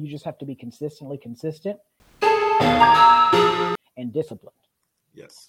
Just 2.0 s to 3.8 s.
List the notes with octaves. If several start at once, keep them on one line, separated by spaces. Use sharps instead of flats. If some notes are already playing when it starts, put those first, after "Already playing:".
G#4 A4 A5
D#2 B3 F5
A#5 D6 G#6
E6
F3 G#4